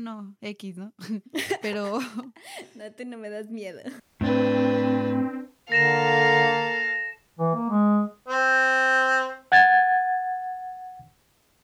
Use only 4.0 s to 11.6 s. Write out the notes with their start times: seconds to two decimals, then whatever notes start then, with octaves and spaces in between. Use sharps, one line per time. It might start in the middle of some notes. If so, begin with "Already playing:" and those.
4.21 A2 C4 D4 B4
5.72 D3 A#3 A4 F5 A#6 E7
7.39 E3
7.55 A#3
7.70 G#3
8.28 C4
9.52 F#5 G#6 A6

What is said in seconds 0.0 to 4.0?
no, X, ¿no? Pero, No, tú no me das miedo.